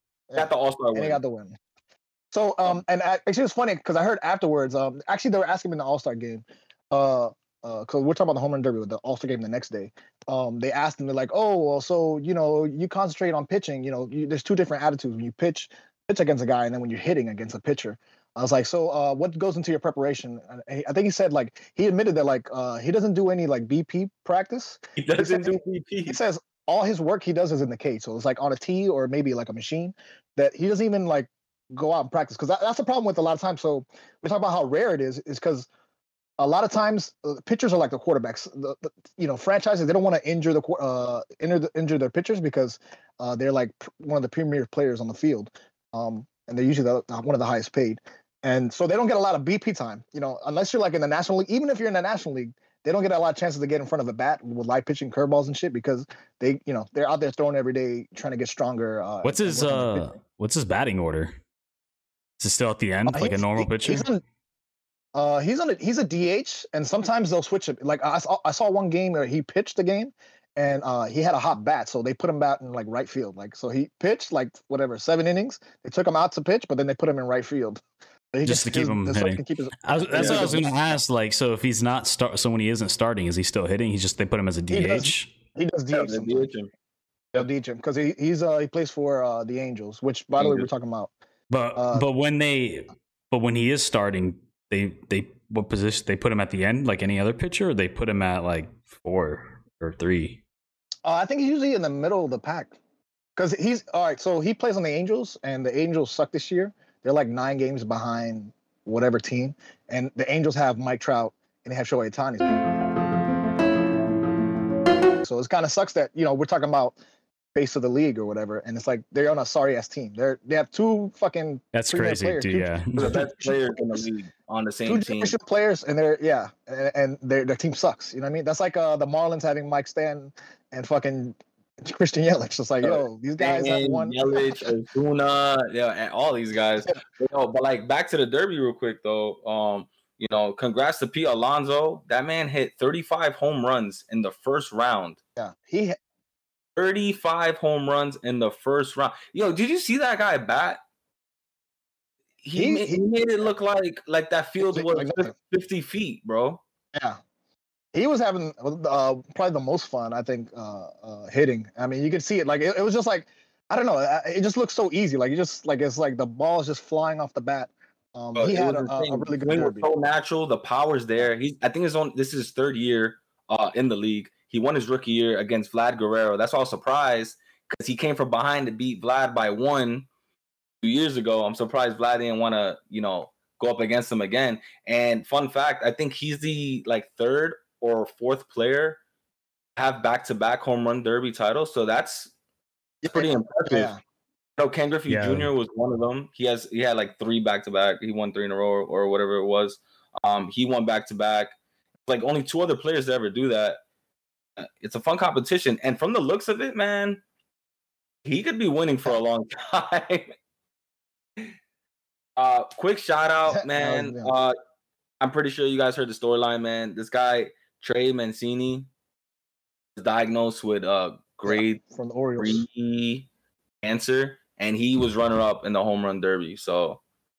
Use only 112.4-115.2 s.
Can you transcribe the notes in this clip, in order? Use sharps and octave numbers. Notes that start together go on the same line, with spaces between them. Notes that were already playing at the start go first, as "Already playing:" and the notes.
Already playing: C4 F4
A3
F3
F4
F3
F3
C4
A3
C#4 E4
F3
A2
A2
F3
A3
A2
C#4
E3 F4
E3 F#4